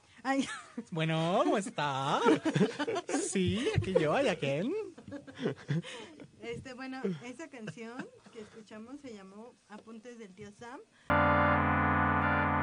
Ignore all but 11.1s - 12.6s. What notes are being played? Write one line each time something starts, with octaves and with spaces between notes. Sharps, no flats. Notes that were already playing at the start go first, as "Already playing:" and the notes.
Already playing: F2 D3 G#3 B3 D4 D5 F5
D5 F5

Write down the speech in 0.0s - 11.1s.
Ay. Bueno, ¿cómo está? Sí, aquí yo, ¿y a quién? Este, bueno, esa canción que escuchamos se llamó Apuntes del tío Sam